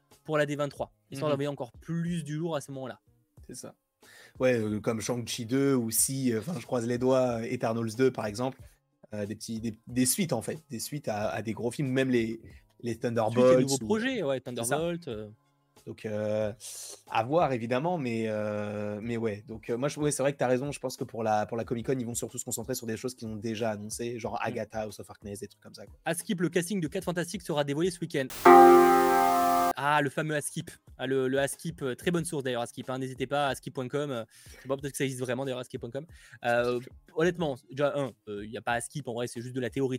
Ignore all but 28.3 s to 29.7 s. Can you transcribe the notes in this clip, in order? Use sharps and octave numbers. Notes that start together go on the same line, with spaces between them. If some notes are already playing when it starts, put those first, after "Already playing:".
F3 C4 G4